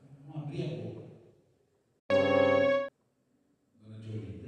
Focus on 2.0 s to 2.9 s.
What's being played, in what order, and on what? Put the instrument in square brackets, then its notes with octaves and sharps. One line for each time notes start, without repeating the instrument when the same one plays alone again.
[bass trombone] G2 [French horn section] C#3 C4 [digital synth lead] C#5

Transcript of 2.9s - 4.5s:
Dona Diolinda.